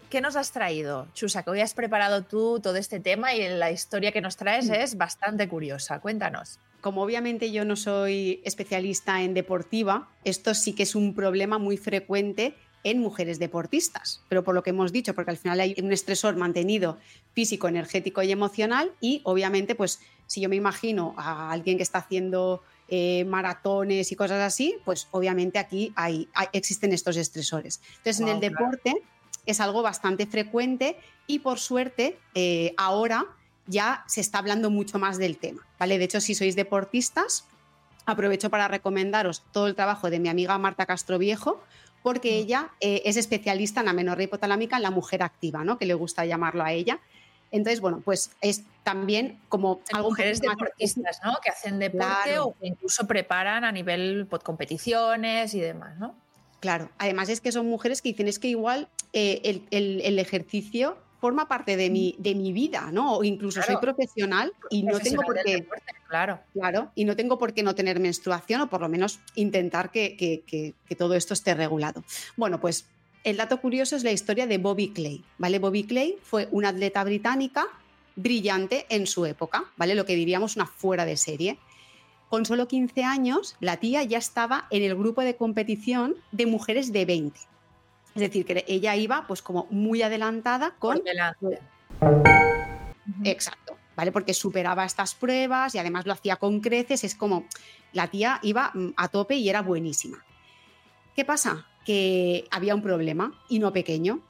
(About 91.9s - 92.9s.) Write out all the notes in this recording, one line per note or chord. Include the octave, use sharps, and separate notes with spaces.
D3 D#3
F2 G#2 A#4 G5 C#7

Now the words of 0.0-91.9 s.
¿Qué nos has traído? Chusa, que hoy has preparado tú todo este tema y la historia que nos traes es bastante curiosa. Cuéntanos. Como obviamente yo no soy especialista en deportiva, esto sí que es un problema muy frecuente en mujeres deportistas, pero por lo que hemos dicho, porque al final hay un estresor mantenido físico, energético y emocional y obviamente pues si yo me imagino a alguien que está haciendo eh, maratones y cosas así, pues obviamente aquí hay, hay- existen estos estresores. Entonces en el claro. deporte es algo bastante frecuente y por suerte eh, ahora ya se está hablando mucho más del tema, ¿vale? De hecho, si sois deportistas, aprovecho para recomendaros todo el trabajo de mi amiga Marta Castro Viejo, porque ella eh, es especialista en la menorrea hipotalámica en la mujer activa, ¿no? Que le gusta llamarlo a ella. Entonces, bueno, pues es también como algo mujeres más- deportistas, ¿no? Que hacen deporte Claro. o que incluso preparan a nivel pues, competiciones y demás, ¿no? Claro, además es que son mujeres que dicen es que igual eh, el, el- el ejercicio forma parte de mi, de mi vida, ¿no? O incluso soy profesional y no tengo por qué, deporte, claro. claro, y no tengo por qué no tener menstruación o por lo menos intentar que, que- que- que todo esto esté regulado. Bueno, pues el dato curioso es la historia de Bobby Clay, ¿vale? Bobby Clay fue una atleta británica brillante en su época, ¿vale? Lo que diríamos una fuera de serie. Con solo 15 años, la tía ya estaba en el grupo de competición de mujeres de 20. Es decir, que ella iba pues como muy adelantada con... Por.